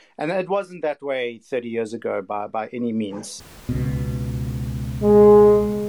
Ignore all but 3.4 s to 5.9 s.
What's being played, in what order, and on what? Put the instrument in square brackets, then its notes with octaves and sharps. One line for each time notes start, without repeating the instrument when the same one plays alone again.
[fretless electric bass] C#2 B2
[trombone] G#3